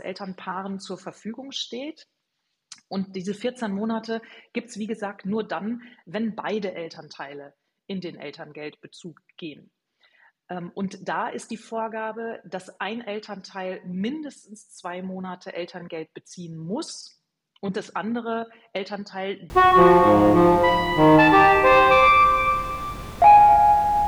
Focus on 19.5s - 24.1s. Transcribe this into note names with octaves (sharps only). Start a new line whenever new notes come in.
F#4
F3
G#2
F3
B5
D#3
A5
G4
C5
D6
F5 G#5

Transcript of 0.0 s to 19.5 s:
Elternpaaren zur Verfügung steht. Und diese 14 Monate gibt's wie gesagt, nur dann, wenn beide Elternteile in den Elterngeldbezug gehen. Ähm, und da ist die Vorgabe, dass ein Elternteil mindestens zwei Monate Elterngeld beziehen muss und das andere Elternteil